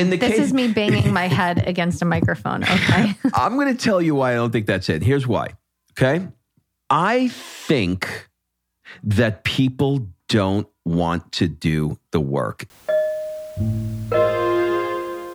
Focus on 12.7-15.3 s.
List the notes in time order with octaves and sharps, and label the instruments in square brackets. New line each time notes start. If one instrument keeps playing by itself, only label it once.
[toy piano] D#5
[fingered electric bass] G1 A2
[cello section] F4 G#4 C5 [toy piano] A#4 D#5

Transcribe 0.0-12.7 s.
in the this case. is me banging my head against a microphone. Okay. I'm going to tell you why I don't think that's it. Here's why. Okay. I think that people don't want to do the work.